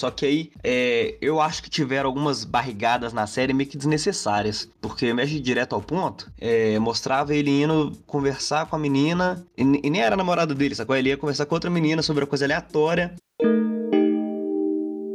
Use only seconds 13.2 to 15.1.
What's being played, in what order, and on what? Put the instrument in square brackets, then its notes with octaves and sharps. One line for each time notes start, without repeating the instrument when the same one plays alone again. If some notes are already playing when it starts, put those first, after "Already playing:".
[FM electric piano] A3 D#4 A#4
A3 D#4 G4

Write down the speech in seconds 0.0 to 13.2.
Só que aí, é, eu acho que tiveram algumas barrigadas na série meio que desnecessárias. Porque mexe direto ao ponto. É, mostrava ele indo conversar com a menina. E, e nem era namorado dele, sacou? Ele ia conversar com outra menina sobre uma coisa aleatória.